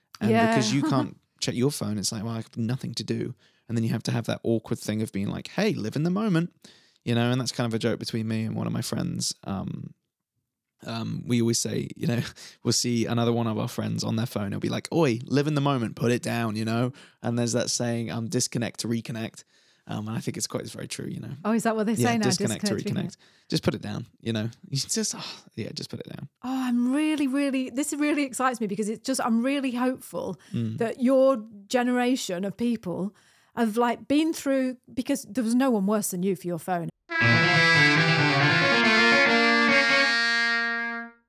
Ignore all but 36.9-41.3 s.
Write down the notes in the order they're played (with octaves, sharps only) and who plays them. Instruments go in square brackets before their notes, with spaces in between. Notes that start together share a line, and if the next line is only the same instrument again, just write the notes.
[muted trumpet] E4
[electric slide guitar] A#2
E3
F3
E3
D3
[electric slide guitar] E3 [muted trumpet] G4
[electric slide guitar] E3
D3
C#3
[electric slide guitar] D3 [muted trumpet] F4
[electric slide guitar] E3
C#4
A#3
[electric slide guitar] A3 [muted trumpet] F4
[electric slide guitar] A#3
C#4
[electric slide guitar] A#3 [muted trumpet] D4
[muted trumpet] A#3 [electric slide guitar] C#4
[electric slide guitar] C#4